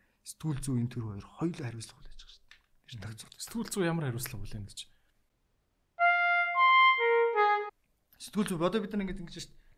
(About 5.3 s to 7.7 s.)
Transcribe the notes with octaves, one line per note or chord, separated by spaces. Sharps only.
F5
C6
A#4
G#4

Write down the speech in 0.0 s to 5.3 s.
сэтгүүл зүй энэ төр хоёр хоёулаа хариуцлага хүлээж байгаа шүү дээ. Тэр тагцуу. Сэтгүүл зүй ямар хариуцлага хүлээнэ гэж.